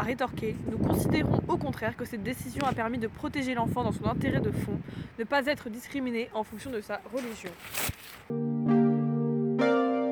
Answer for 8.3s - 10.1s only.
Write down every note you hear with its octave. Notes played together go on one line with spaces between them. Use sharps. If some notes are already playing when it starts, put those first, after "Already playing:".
Already playing: D3 A#3 G4
D3 A#3 G4
C4 A#4 D5 F5